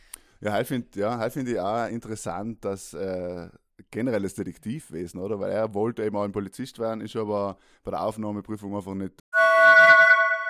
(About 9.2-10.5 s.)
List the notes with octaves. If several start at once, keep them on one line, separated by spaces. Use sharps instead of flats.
E5 C#6 F#6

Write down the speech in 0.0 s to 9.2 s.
Ja, halt finde ja, halt find ich auch interessant, dass äh, generell das Detektivwesen, oder? Weil er wollte eben auch ein Polizist werden, ist aber bei der Aufnahmeprüfung einfach nicht